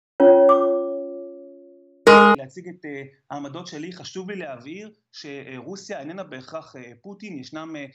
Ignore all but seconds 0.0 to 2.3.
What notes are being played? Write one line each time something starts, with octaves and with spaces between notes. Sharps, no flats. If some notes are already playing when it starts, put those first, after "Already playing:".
C#4 F4 C#5
D6
G#3 G#4 A#4